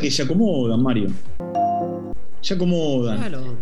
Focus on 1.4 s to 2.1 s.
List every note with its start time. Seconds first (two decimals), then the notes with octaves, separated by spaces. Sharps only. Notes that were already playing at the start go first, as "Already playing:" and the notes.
Already playing: G#2 F3 C4 F4
1.55 G#2 F5
1.81 F3 C4 F4